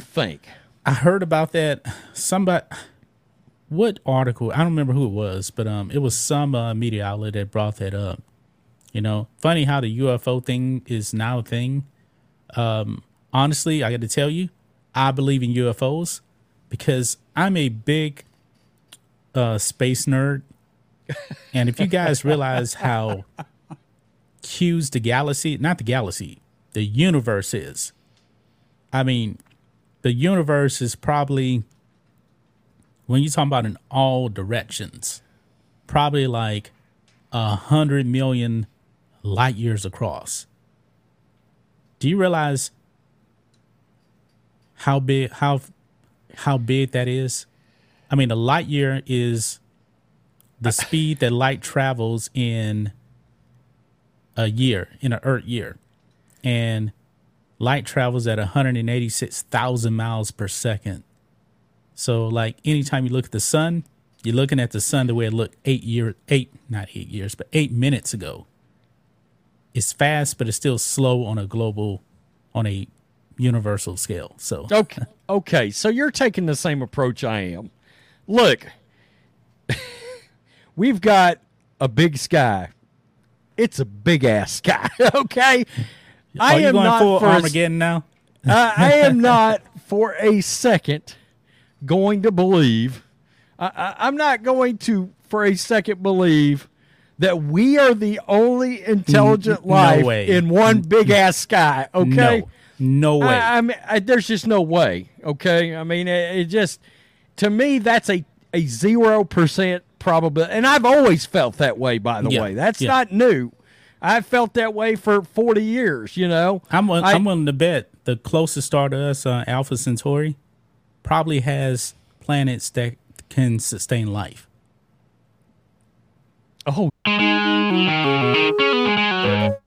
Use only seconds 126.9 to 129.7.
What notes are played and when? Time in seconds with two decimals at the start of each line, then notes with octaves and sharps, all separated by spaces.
127.07 G#3
127.19 G#3 D#4
127.44 D#4
127.70 F#3 E4
127.87 D#3
128.04 C#3 G#4
128.21 B2 G#4
128.34 D#3
128.60 C#4
128.73 B3
128.85 G#3
128.97 G#3
129.11 F#3
129.23 G#2 B4
129.41 C#5